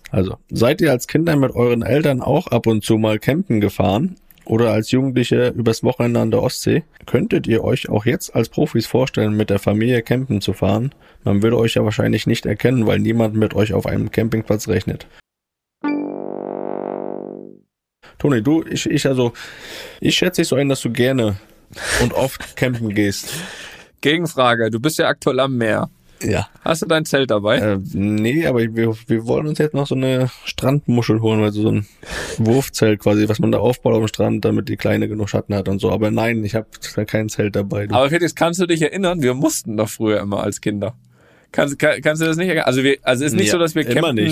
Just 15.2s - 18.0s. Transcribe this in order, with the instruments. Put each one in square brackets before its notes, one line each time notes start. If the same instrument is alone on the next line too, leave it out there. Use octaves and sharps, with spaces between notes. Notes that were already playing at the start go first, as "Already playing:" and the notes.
[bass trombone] G1 [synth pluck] D4 A5 D7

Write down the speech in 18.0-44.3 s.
Toni, du, ich, ich also, ich schätze dich so ein, dass du gerne und oft campen gehst. Gegenfrage. Du bist ja aktuell am Meer. Ja. Hast du dein Zelt dabei? Äh, nee, aber wir, wir wollen uns jetzt noch so eine Strandmuschel holen, also so ein Wurfzelt quasi, was man da aufbaut auf dem Strand, damit die Kleine genug Schatten hat und so. Aber nein, ich habe kein Zelt dabei. Du. Aber Felix, kannst du dich erinnern? Wir mussten doch früher immer als Kinder. Kannst, kann, kannst du das nicht erkennen? Also wir, also es ist nicht Ja, so, dass wir Campen nicht.